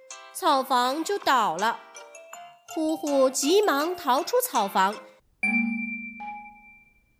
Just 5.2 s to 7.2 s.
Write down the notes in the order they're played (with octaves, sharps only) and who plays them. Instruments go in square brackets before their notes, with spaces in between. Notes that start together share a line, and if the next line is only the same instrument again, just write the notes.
[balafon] G#3 A#3 [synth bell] D7
[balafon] G#5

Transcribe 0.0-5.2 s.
草房就倒了，呼呼急忙逃出草房，